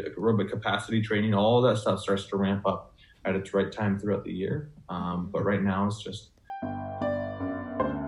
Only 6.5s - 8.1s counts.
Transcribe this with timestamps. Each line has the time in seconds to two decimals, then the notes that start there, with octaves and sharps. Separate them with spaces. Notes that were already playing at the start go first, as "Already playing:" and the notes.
Already playing: G5
6.62 G1
7.01 G1 D5
7.40 F#2
7.80 D2 C5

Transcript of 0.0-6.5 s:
aerobic capacity training. All that stuff starts to ramp up at its right time throughout the year. Um, but right now it's just